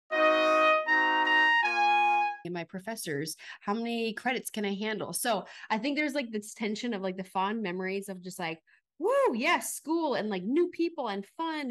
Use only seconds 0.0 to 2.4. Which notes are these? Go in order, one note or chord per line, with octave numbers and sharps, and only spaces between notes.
C4 D#4 F#4 D#5
C4 D#4 F#4 A#5
A#5
A#3 F4 G#5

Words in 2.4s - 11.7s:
of my professors. How many credits can I handle? So I think there's like this tension of like the fond memories of just like woo, yes, school and like new people and fun.